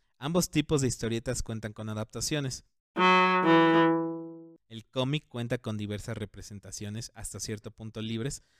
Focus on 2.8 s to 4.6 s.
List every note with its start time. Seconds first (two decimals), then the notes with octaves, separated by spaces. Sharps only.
2.98 F#3
3.44 E3